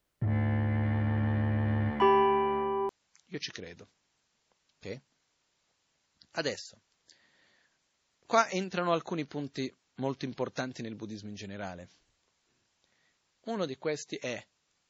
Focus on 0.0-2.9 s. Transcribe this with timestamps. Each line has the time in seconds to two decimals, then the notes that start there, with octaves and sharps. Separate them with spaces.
0.22 D2 G#2
2.00 G4 G5 B5